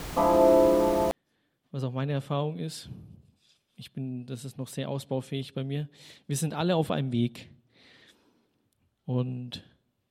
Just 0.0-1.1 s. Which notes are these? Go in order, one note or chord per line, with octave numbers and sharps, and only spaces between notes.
F3 G#3 D4 E4